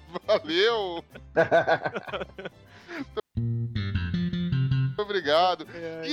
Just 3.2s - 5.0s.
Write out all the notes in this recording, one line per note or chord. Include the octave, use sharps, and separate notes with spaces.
A#2
G2
F2
F3
F3
C3
C3